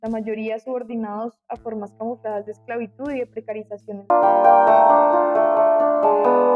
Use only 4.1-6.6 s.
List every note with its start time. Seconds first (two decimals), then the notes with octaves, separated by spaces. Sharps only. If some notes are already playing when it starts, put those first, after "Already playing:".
Already playing: A#3 D4 F4
4.22 G3 G5
4.44 A#3 G5
4.67 A3 A#5
4.89 D4
5.13 F4
5.35 A3
5.57 A3
5.80 D4
6.03 G#3 A5
6.24 B3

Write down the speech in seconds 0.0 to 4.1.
la mayoría subordinados a formas camufladas de esclavitud y de precarización en